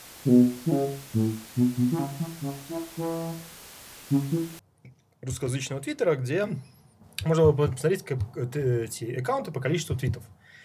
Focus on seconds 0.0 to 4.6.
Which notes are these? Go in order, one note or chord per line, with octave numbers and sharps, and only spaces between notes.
C#3
B2
E3
C#3
A2
B2
B2
E3
C#3
E3
C#3
E3
E3
C#3
E3